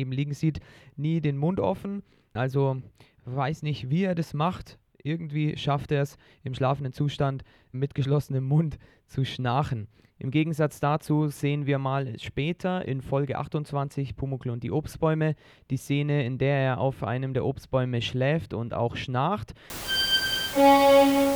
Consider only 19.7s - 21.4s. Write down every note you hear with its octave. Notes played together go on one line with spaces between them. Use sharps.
G6
C#4